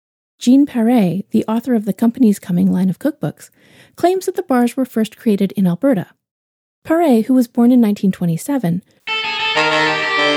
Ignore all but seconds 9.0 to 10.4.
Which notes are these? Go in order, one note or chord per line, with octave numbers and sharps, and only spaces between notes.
A4
G#4
A4
D#3 A#4
D#3 A4
G4
G4
D3